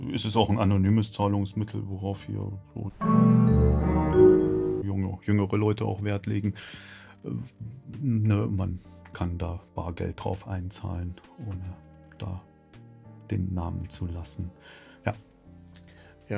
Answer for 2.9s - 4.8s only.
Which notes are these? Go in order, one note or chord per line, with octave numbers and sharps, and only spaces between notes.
B2 E3 G3 A3 C#6
D2 A4
D#2 D#3 F#3
G#1 D#4 F#4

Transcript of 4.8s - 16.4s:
junge, jüngere Leute auch Wert legen. Äh, ne, man kann da Bargeld drauf einzahlen, ohne da den Namen zu lassen. Ja.